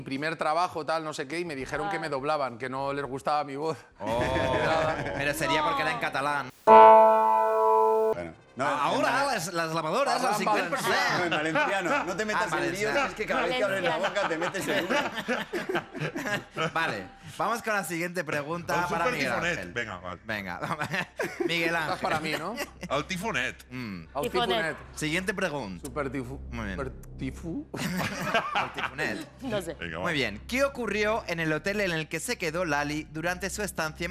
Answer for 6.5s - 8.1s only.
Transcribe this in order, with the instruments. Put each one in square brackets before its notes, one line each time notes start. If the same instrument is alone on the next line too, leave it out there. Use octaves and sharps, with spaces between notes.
[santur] A3 B4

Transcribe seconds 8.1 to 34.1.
Bueno, no, Ahora en- las, las lavadoras al Hablan 50%. No, en valenciano. No te metas Ah, en líos, valenciano. es que cada vez que abres la boca te metes en. Vale, vamos con la siguiente pregunta para Super Miguel Tifonet. Ángel. Venga, vale. Venga, Miguel Estás Ángel. para mí, ¿no? Al Tifonet. Mm. Al Tifonet. tifonet. Siguiente pregunta. Super tifu. Muy bien. Super tifu. Al tifonet. No sé. Venga, va. Muy bien. ¿Qué ocurrió en el hotel en el que se quedó Lali durante su estancia en